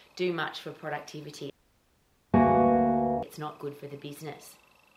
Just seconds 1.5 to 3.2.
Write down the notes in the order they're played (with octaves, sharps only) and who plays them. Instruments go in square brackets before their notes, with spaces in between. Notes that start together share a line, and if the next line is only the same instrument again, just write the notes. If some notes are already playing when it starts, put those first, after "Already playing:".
[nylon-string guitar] D2 A#3 F#4 B4 G#5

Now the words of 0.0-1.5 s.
do much for productivity.